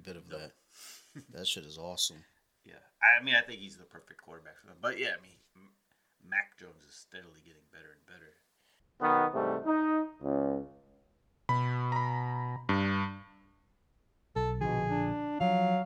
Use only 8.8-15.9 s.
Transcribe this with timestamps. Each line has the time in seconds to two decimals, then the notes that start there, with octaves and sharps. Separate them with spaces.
9.01 B1 D#3 B3
9.34 G#2 C3 E3 G3 A3
9.65 D#4
10.22 C#2
11.49 B2 B5
11.92 A#5 B5
12.69 G2
14.36 B1 A4
14.61 A#1 B2 D3 F3 G#4
14.89 D4
15.41 F3 F#3 F5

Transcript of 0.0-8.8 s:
bit of that. that shit is awesome. yeah. I mean, I think he's the perfect quarterback for them. But yeah, I mean, Mac Jones is steadily getting better and better.